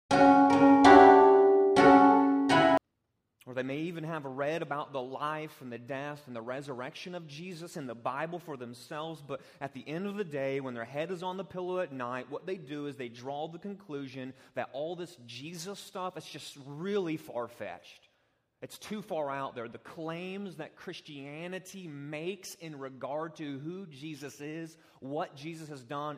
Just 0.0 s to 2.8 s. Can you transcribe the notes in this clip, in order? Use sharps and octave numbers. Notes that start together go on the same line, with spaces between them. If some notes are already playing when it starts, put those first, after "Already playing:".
C#4 F#4
C#4 A#4
D4 E4 F#4 G4 C#5
C#4 F#4 A4
E4 F#5 G#5 A#5